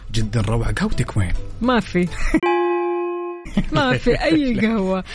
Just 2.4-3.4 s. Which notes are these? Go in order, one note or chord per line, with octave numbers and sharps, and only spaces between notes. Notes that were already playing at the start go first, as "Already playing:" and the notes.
F4 G#5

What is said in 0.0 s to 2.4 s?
جدا روعة. قهوتك وين؟ ما في.